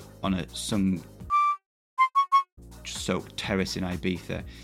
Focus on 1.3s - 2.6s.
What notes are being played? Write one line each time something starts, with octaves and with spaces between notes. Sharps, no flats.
D6
C6
C#6
C#6